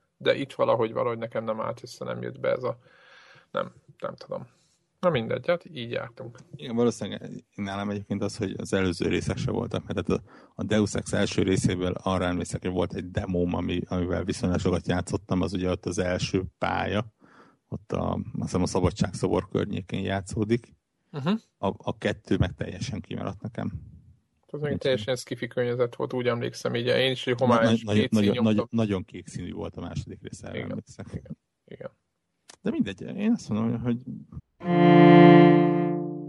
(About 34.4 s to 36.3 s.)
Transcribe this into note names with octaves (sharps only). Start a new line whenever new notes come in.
D3 F3